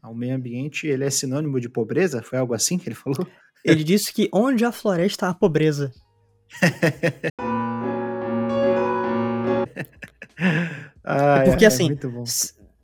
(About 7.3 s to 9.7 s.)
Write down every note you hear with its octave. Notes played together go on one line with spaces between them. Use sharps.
A#2 B4
F#3 C#4
A#2
C#5
F#3 C#4
B4
A#2
F#3 C#4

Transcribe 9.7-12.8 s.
ah, Porque é, assim, é se,